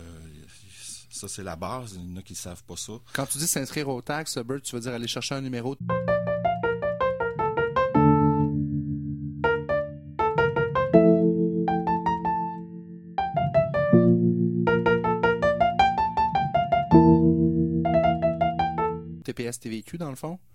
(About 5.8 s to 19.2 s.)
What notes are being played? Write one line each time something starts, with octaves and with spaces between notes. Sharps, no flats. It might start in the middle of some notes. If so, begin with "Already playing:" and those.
Already playing: A#2 F3
C5
D5
D5
F5
A#4
D5
C5
A#4
A4
A#4
C5
E2 D3 A3 D4 A4
A#4
D5
A4
A#4
A#4
C5
F3 A3 E4 A4 E5
G5
A5
A#5
A5
G5
F5
E5
D5
A#2 F3 A#3 F4
A#4
A#4
A4
A#4
D5
F5
G5
A5
A5
G5
F5
F5
E2 E3 A#3 E4 A#4 A5
F5
E5
F5
E5
F5
G5
A4